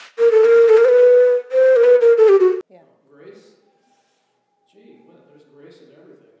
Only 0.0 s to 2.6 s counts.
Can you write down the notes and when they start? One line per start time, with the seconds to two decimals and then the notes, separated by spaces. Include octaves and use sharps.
0.19 A#4
0.32 A4
0.45 A#4
0.69 A4
0.77 A#4
0.85 C5
0.89 B4
1.52 C5
1.76 A#4
1.84 B4
2.01 A#4
2.18 A4
2.29 G4
2.40 F#4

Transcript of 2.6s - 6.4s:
Yeah. grace, gee, well, there's grace in everything.